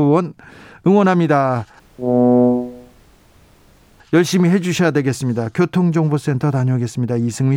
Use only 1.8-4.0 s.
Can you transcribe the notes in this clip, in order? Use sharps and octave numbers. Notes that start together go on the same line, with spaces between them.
B2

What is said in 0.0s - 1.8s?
의원 응원합니다.